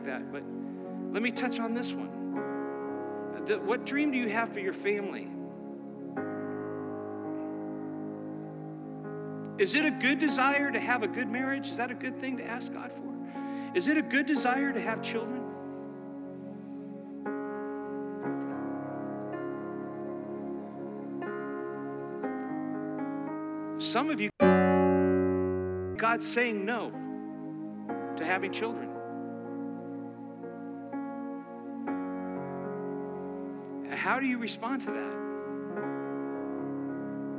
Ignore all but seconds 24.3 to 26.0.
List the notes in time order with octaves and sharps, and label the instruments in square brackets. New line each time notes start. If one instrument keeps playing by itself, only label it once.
[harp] F#2 C#4 D5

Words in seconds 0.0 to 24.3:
that, but let me touch on this one. Uh, what dream do you have for your family? Is it a good desire to have a good marriage? Is that a good thing to ask God for? Is it a good desire to have children? Some of you,